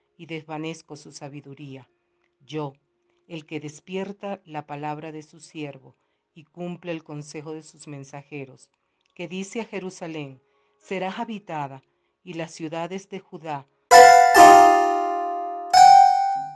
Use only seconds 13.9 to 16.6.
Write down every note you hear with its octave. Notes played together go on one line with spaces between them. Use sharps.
B4 F5 F#5 A5
D#4 F4 G4 A5
F#5 G5